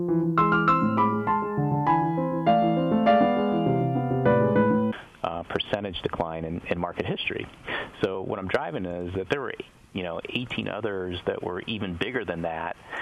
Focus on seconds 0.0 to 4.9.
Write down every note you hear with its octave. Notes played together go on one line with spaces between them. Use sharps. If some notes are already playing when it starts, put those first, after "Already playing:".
Already playing: F3
E3
E3
G#3 C6 E6
E3 D6 F6
C4 C6 E6
A2
G#3 B5 D6
G#3
G#3 A5 C6
G#3
D3
D3
E3 G#5 B5
E3
C4
E3
A3 D5 F5
E3
C4
A3
G#3 D5 F5
B3
G#3
E3
C3
C3
B3
C3
A2 B4 D5
G#3
A2 B4
A2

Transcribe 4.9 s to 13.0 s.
uh, percentage decline in, in market history. So what I'm driving is that there were you know 18 others that were even bigger than that,